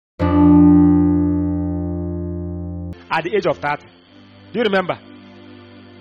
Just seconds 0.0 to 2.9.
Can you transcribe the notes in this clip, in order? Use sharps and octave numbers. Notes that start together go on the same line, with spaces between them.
F2 D4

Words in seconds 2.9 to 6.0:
at the age of 30. Do you remember?